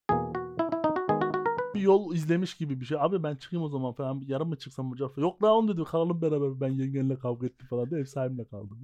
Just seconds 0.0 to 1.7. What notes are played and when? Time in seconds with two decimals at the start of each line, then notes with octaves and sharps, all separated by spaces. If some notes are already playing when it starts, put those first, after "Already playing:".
0.09 E2 B2 A#3 G#4
0.35 F#4
0.59 E4
0.72 E4
0.84 D#4
0.96 F#4
1.09 D#3 G#3 B3 G#4
1.21 F#4
1.34 F#4
1.46 A#4
1.58 B4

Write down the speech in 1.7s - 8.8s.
bir yol izlemiş gibi bir şey. Abi ben çıkayım o zaman falan bir yarın mı çıksam hocam falan. Yok lan onu dedi kalalım beraber ben yengenle kavga ettim falan diye ev sahibimle kaldım